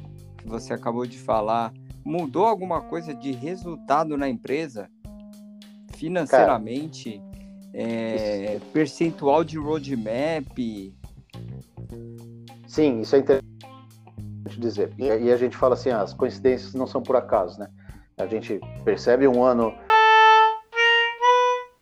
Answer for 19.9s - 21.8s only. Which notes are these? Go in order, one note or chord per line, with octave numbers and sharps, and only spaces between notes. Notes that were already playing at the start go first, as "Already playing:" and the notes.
Already playing: A4
A#4
B4